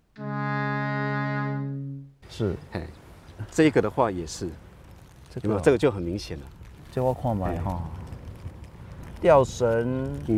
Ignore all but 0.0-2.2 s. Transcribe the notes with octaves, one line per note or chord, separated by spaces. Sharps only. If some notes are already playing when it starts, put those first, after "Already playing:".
C#3 G#3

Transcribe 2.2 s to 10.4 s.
是，哎，这个的话也是，有没有？这个就很明显了。这我看嘛哈。钓绳，